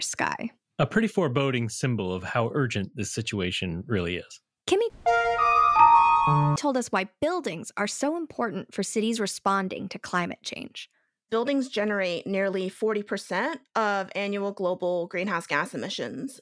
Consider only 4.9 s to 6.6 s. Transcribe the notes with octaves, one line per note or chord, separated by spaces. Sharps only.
A#4 F5
D6 D#6
A5 A#5
C#6
D3